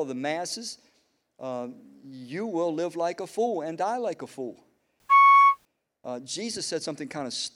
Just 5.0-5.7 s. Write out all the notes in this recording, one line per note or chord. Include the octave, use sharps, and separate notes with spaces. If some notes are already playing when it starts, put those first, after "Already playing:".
C#6